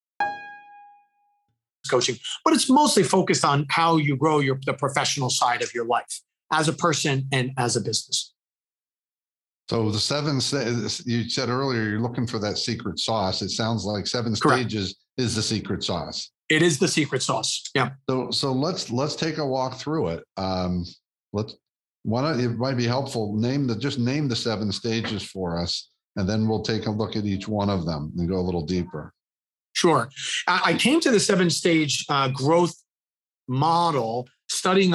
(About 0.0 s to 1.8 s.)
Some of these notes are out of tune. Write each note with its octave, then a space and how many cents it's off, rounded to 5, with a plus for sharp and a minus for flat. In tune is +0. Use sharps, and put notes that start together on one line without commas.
G#5 -25